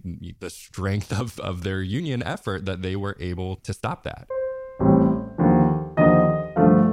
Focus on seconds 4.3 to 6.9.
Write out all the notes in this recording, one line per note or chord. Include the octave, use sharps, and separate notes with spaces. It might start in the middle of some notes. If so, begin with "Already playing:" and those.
Already playing: C5
A1 A2 G3 C4
D#2 D3 F3
D#2 D3 F3 D#5
G2 D3 F3 A3 F5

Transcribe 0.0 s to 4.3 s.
the strength of, of their union effort that they were able to stop that.